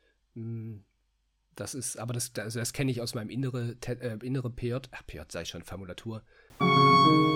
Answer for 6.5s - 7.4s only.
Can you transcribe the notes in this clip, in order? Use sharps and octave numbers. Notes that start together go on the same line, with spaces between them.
C#3 F#3 C#6
C#3
C#3
D#3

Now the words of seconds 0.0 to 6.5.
Hm, das ist, aber das, also das kenne ich aus meinem innere, äh, innere PJ, ach, PJ sei schon Formulatur,